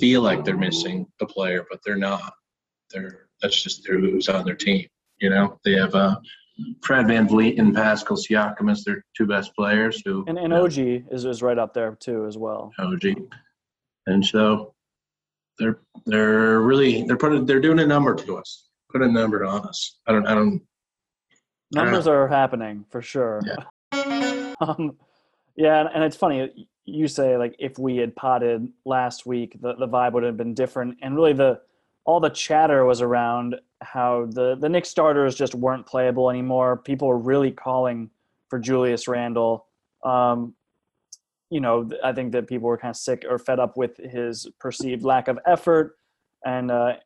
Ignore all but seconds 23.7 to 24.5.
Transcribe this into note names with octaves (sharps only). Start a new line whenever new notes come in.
C#4
A#3
B3